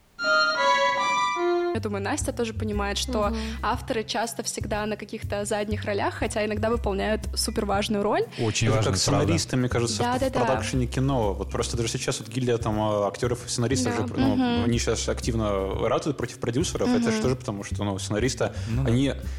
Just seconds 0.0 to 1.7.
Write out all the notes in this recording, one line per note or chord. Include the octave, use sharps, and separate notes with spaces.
D#5 F6
C#5 B5
B5 D6
F4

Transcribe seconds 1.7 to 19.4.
Я думаю, Настя тоже понимает, что авторы часто всегда на каких-то задних ролях, хотя иногда выполняют супер важную роль. Очень это важно, как сценаристы, мне кажется, Да, в да, да. продакшене кино. Вот просто даже сейчас вот гильдия там а, актеров и сценаристов Да. же, ну, они сейчас активно ратуют против продюсеров. Это же тоже потому, что ну, сценаристы, они